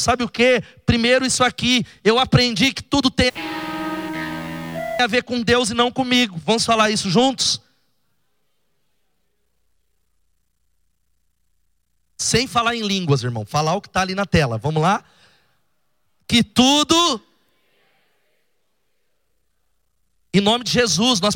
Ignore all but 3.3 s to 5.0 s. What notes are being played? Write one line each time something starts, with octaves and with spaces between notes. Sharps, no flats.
E3 F#3 D#4
E2
E5 F5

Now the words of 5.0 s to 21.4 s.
a ver com Deus e não comigo. Vamos falar isso juntos? Sem falar em línguas, irmão, falar o que está ali na tela. Vamos lá? Que tudo Em nome de Jesus, nós